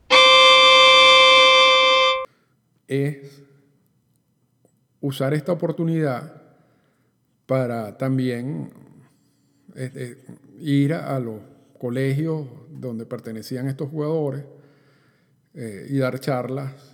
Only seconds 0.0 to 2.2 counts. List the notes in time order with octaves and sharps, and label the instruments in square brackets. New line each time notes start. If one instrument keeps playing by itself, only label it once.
[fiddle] C5 D6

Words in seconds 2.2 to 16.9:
es usar esta oportunidad para también eh, ir a los colegios donde pertenecían estos jugadores eh, y dar charlas